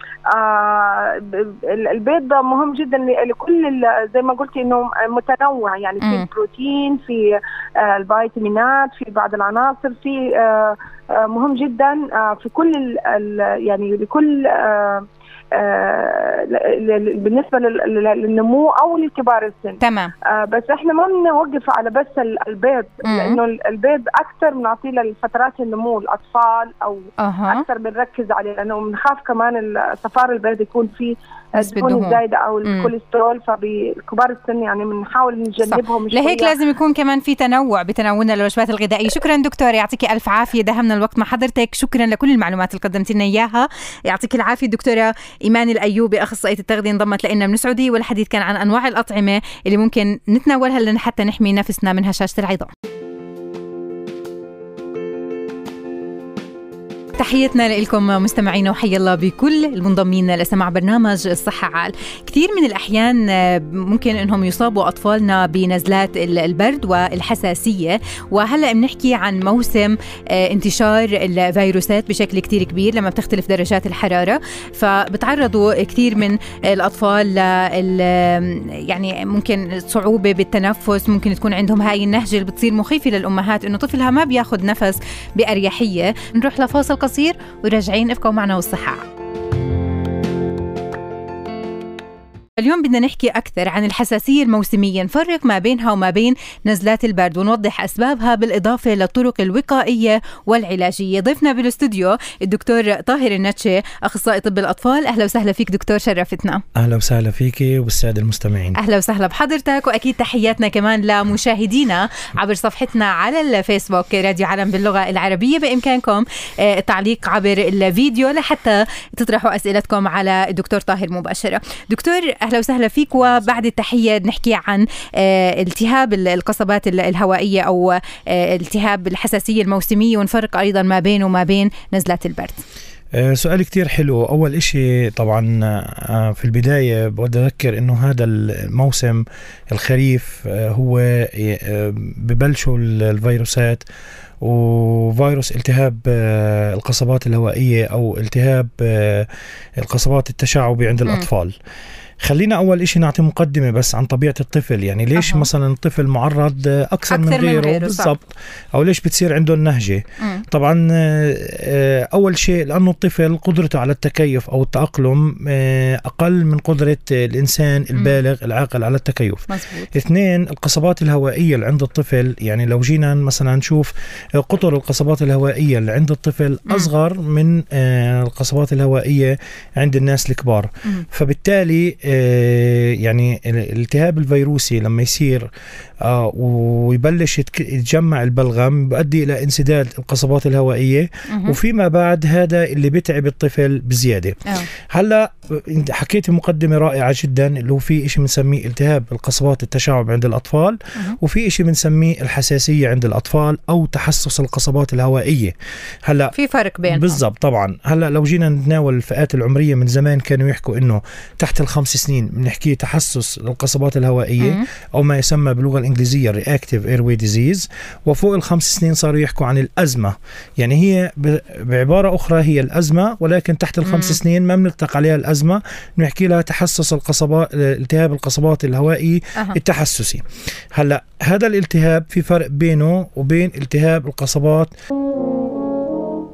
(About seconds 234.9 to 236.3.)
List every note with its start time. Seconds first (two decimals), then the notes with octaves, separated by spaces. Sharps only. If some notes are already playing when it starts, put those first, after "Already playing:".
Already playing: C#4
235.14 A#2 F3 A#3 C4
235.50 C#3 F#3 A3 C#4
235.86 C#3 F3 A3 D#4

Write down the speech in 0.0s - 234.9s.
آه البيض مهم جدا لكل زي ما قلتي إنه متنوع يعني في البروتين في آه الفيتامينات في بعض العناصر في آه آه مهم جدا آه في كل يعني لكل آه، بالنسبة للنمو أو لكبار السن. تمام. آه بس إحنا ما بنوقف على بس البيض لأنه البيض أكثر بنعطيه لفترات النمو الأطفال أو أه. أكثر بنركز عليه لأنه بنخاف كمان صفار البيض يكون فيه الدهون الزايدة أو الكوليسترول فبكبار السن يعني بنحاول نجنبهم لهيك لازم يكون كمان في تنوع بتناولنا للوجبات الغذائية. شكرا دكتور يعطيك ألف عافية. دهمنا الوقت مع حضرتك. شكرا لكل المعلومات اللي قدمت لنا إياها. يعطيك العافية دكتورة إيمان الأيوبي اخصائيه التغذية انضمت لنا من السعودية والحديث كان عن أنواع الأطعمة اللي ممكن نتناولها لحتى نحمي نفسنا من هشاشة العظام. تحياتنا لكم مستمعينا وحيا الله بكل المنضمين لسماع برنامج الصحة عال. كثير من الأحيان آه، ممكن أنهم يصابوا أطفالنا بنزلات البرد والحساسية. وهلأ بنحكي عن موسم آه، انتشار الفيروسات بشكل كثير كبير لما بتختلف درجات الحرارة. فبتعرضوا كثير من الأطفال يعني ممكن صعوبة بالتنفس ممكن تكون عندهم هاي النهجة اللي بتصير مخيفة للأمهات أنه طفلها ما بياخذ نفس بأريحية. نروح لفاصل قصير وراجعين ابقوا معنا والصحة. اليوم بدنا نحكي أكثر عن الحساسية الموسمية. نفرق ما بينها وما بين نزلات البرد ونوضح أسبابها بالإضافة للطرق الوقائية والعلاجية. ضيفنا بالاستوديو الدكتور طاهر النتشي أخصائي طب الأطفال. أهلا وسهلا فيك دكتور شرفتنا. أهلا وسهلا فيك والسادة المستمعين. أهلا وسهلا بحضرتك وأكيد تحياتنا كمان لمشاهدينا عبر صفحتنا على الفيسبوك راديو علم باللغة العربية. بإمكانكم التعليق آه، عبر الفيديو لحتى تطرحوا أسئلتكم على الدكتور طاهر مباشرة. دكتور أهلا وسهلا فيك. وبعد التحية نحكي عن آه، التهاب القصبات الهوائية أو آه، التهاب الحساسية الموسمية ونفرق أيضا ما بينه وما بين نزلات البرد. آه، سؤال كتير حلو. أول إشي طبعا في البداية بدي أذكر إنه هذا الموسم الخريف هو ببلشوا الفيروسات. وفيروس التهاب القصبات الهوائية أو التهاب القصبات التشعبي عند الأطفال. خلينا أول شيء نعطي مقدمة بس عن طبيعة الطفل يعني ليش أه. مثلا الطفل معرض أكثر, أكثر من غيره, غيره بالضبط أو ليش بتصير عنده النهجه مم. طبعا آه، أول شيء لأنه الطفل قدرته على التكيف أو التأقلم آه، أقل من قدرة الإنسان البالغ مم. العاقل على التكيف مزبوط. اثنين القصبات الهوائية اللي عند الطفل يعني لو جينا مثلا نشوف قطر القصبات الهوائية اللي عند الطفل. أصغر من آه، القصبات الهوائية عند الناس الكبار مم. فبالتالي آه، يعني الالتهاب الفيروسي لما يصير آه ويبلش يتجمع البلغم بيؤدي إلى انسداد القصبات الهوائية وفيما بعد هذا اللي بيتعب الطفل بزيادة أوه. هلأ حكيت مقدمة رائعة جدا اللي هو في شيء بنسميه التهاب القصبات التشعب عند الأطفال. وفي شيء بنسميه الحساسية عند الأطفال أو تحسس القصبات الهوائية هلأ في فرق بينهم بالضبط طبعا هلأ لو جينا نتناول الفئات العمرية من زمان كانوا يحكوا إنه تحت الخمس سنين بنحكي تحسس للقصبات الهوائية. أو ما يسمى باللغة الانجليزيه reactive airway disease وفوق الخمس سنين صاروا يحكوا عن الأزمة. يعني هي بعبارة أخرى هي الأزمة ولكن تحت الخمس مم. سنين ما بنطلق عليها الأزمة بنحكي لها تحسس القصبات التهاب القصبات الهوائي أه. التحسسي. هلا هذا الالتهاب في فرق بينه وبين التهاب القصبات